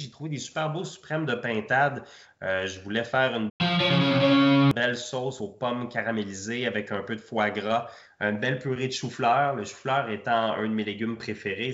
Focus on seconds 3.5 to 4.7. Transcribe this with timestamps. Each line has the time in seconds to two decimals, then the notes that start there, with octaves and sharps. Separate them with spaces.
3.61 F3
3.80 F3 C#5
3.90 C#3
4.00 C#3
4.10 C3
4.20 C#3 C#5